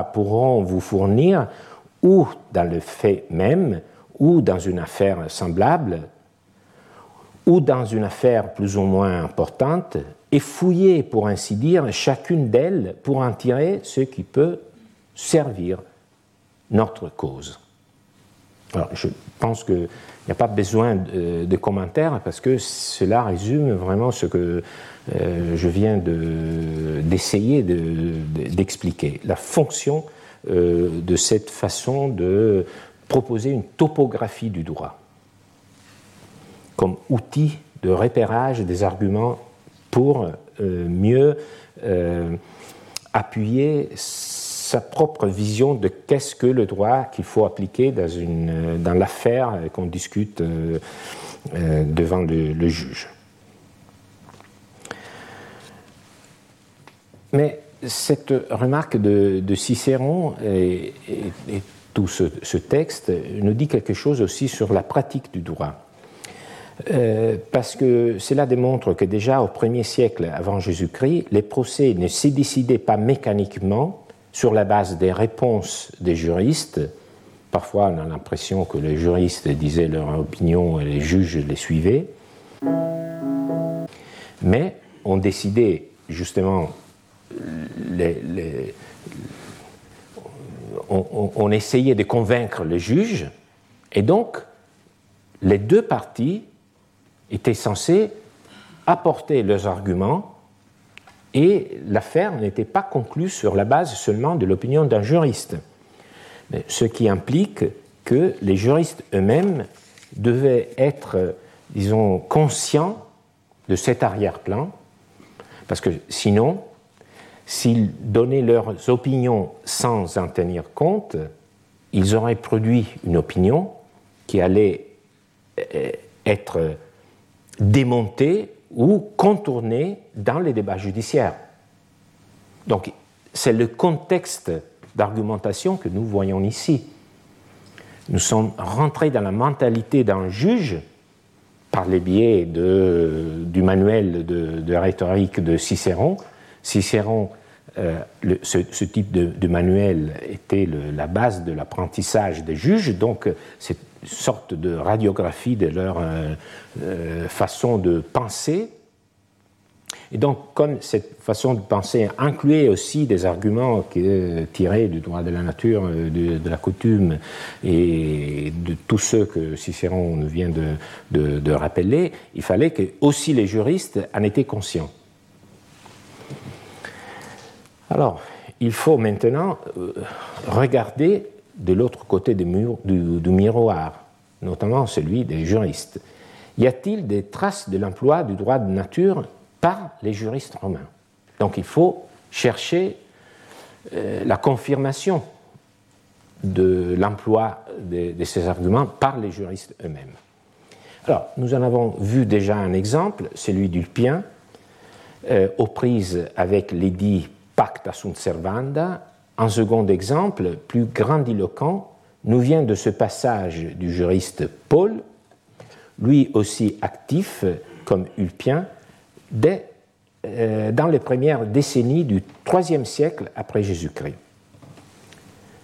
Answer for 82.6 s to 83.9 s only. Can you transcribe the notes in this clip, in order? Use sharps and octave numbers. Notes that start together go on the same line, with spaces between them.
C#3
E3
C#3
E3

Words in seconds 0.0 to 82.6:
pourront vous fournir, ou dans le fait même, ou dans une affaire semblable, ou dans une affaire plus ou moins importante, et fouiller, pour ainsi dire, chacune d'elles pour en tirer ce qui peut servir notre cause. Alors, je pense qu'il n'y a pas besoin de, commentaires parce que cela résume vraiment ce que euh, je viens d'essayer d'expliquer. La fonction euh, de cette façon de proposer une topographie du droit comme outil de repérage des arguments pour euh, mieux appuyer sa propre vision de qu'est-ce que le droit qu'il faut appliquer dans, l'affaire qu'on discute euh, euh, devant le, juge. Mais cette remarque de, Cicéron et, tout ce, texte nous dit quelque chose aussi sur la pratique du droit. Euh, parce que cela démontre que déjà au premier siècle avant Jésus-Christ, les procès ne s'y décidaient pas mécaniquement, sur la base des réponses des juristes. Parfois, on a l'impression que les juristes disaient leur opinion et les juges les suivaient,